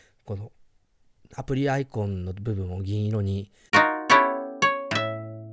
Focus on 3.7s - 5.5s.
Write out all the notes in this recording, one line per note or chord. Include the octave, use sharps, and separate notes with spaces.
D#4 F4 F#4 A#4
B3 C#4 E4 G4 A4 C#5
C#5
A2 E5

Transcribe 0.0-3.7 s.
このアプリアイコンの部分を銀色に